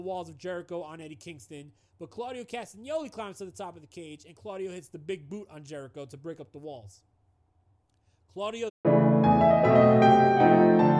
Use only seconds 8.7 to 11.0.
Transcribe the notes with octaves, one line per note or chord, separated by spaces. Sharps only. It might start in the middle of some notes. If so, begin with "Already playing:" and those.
C#3 E3 A3 D4
E2 G#5
E5
D#5
B2 F#3 A3 C4 E5
D#5
C3 G5
F#5
F3 A3 C4 D#4 G5
D3 A5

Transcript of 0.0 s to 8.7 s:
walls of Jericho on Eddie Kingston, but Claudio Castagnoli climbs to the top of the cage, and Claudio hits the big boot on Jericho to break up the walls. Claudio